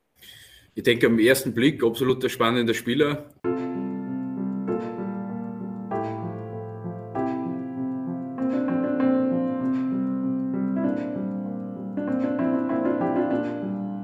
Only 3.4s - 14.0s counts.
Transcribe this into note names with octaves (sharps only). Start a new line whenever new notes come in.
C3 F4 A4
G3
C3
G3
A#2 F4 A4
G3
A#2
G3
A2 E4 G4
F3
A2
F3
C3 E4 G4
F3
C3
F3
A#2 C4
D4
F3 C4
D4
A#2 C4
F3
C3
G3
C3
G3
E4
A#2 D4
G3
A#2
G3
D4
A#2 C4
D4
F3 C4 E4
D4
A#2 C4 E4
D4 F4
F3 E4 G4
D4 F4
A#2 D4
G3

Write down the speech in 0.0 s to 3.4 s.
Ich denke, am ersten Blick absolut der spannende Spieler.